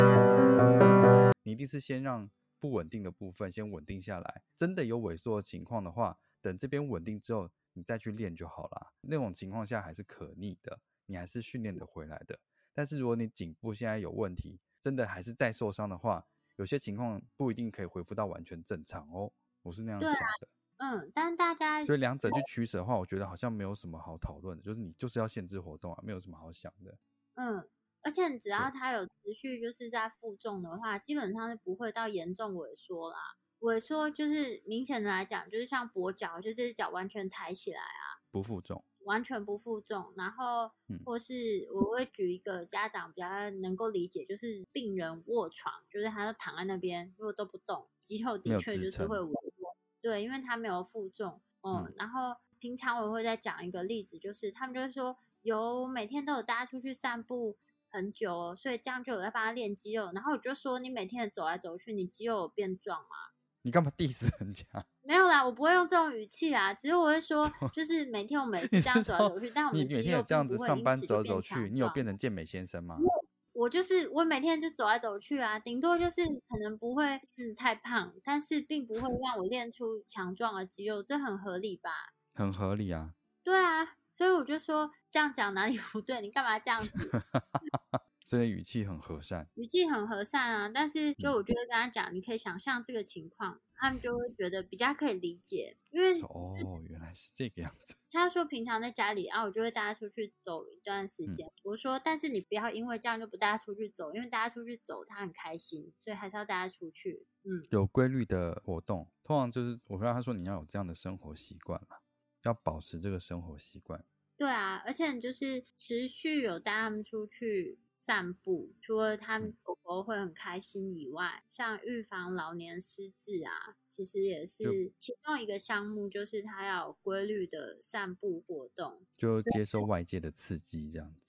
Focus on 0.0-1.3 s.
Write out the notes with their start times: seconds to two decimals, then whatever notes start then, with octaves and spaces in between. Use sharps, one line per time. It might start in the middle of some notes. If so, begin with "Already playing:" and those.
Already playing: B2 G3
0.16 B2
0.37 C4
0.59 B2
0.80 G3
1.03 B2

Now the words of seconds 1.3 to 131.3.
你一定是先让不稳定的部分先稳定下来，真的有萎缩的情况的话，等这边稳定之后，你再去练就好了。那种情况下还是可逆的，你还是训练的回来的。但是如果你颈部现在有问题，真的还是再受伤的话，有些情况不一定可以恢复到完全正常哦，我是那样想的。嗯，但大家所以两者去取舍的话，我觉得好像没有什么好讨论的，就是你就是要限制活动啊，没有什么好想的。嗯，而且只要他有持续就是在负重的话，基本上是不会到严重萎缩啦。萎缩就是明显的来讲，就是像跛脚，就这只脚完全抬起来啊，不负重。完全不负重，然后或是我会举一个家长比较能够理解，就是病人卧床，就是他躺在那边，如果都不动，肌肉的确就是会萎缩。对，因为他没有负重。嗯，然后平常我会再讲一个例子，就是他们就是说有每天都有大家出去散步很久，所以这样就有在帮他练肌肉。然后我就说，你每天走来走去，你肌肉有变壮吗？你干嘛 diss 人家？没有啦，我不会用这种语气啦，只是我会说， 就是每天我每次这样走来走去，但我们你每天有这样子上班走来走去，你有变成健美先生吗？我就是我每天就走来走去啊，顶多就是可能不会嗯太胖，但是并不会让我练出强壮的肌肉，这很合理吧？很合理啊。对啊，所以我就说这样讲哪里不对？你干嘛这样子？所以语气很和善，语气很和善啊。但是就我觉得跟他讲，你可以想象这个情况，他们就会觉得比较可以理解。因为哦，原来是这个样子。他说平常在家里啊，我就会带他出去走一段时间。我说，但是你不要因为这样就不带他出去走，因为带他出去走他很开心，所以还是要带他出去。嗯，有规律的活动，通常就是我跟他说你要有这样的生活习惯嘛，要保持这个生活习惯。对啊，而且就是持续有带他们出去。散步，除了他们狗狗会很开心以外，像预防老年失智啊，其实也是其中一个项目，就是它要有规律的散步活动，就接受外界的刺激这样子。